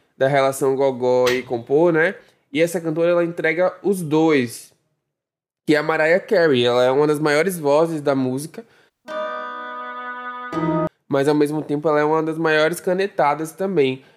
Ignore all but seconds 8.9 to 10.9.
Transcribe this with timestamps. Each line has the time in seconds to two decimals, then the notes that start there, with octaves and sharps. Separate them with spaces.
9.08 B3 D#4 D5
10.52 E3 F3 D#4 E4 D#5